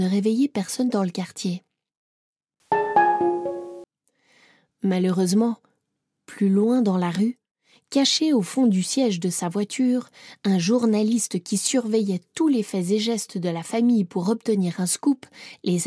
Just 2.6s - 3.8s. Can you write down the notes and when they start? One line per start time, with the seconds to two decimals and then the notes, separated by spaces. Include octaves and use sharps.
2.72 G#4 A5
2.96 F4 G#5
3.21 F4
3.45 C#5